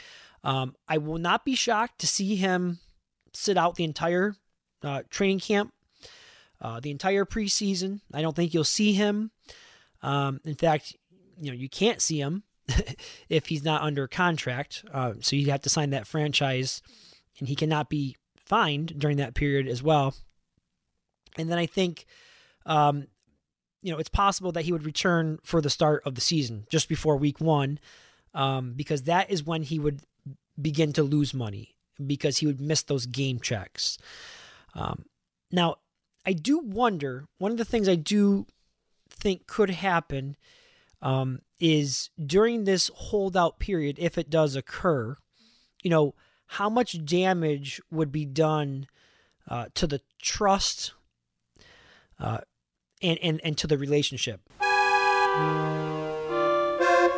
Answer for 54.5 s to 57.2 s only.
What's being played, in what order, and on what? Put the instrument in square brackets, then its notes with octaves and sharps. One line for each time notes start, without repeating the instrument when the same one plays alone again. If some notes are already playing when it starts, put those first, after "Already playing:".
[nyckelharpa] G4 B4 [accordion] G#5
[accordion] D#3
[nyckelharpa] F4 D5
[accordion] F4 C5 [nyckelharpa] C#5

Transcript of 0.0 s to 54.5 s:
Um, I will not be shocked to see him sit out the entire uh, training camp uh, the entire preseason. I don't think you'll see him. Um, in fact, you know you can't see him if he's not under contract. Uh, so you have to sign that franchise, and he cannot be fined during that period as well. And then I think, um, you know, it's possible that he would return for the start of the season, just before Week One, um, because that is when he would begin to lose money because he would miss those game checks. Um, now, I do wonder, one of the things I do think could happen um, is during this holdout period, if it does occur, you know, how much damage would be done uh, to the trust uh, and, and, and to the relationship?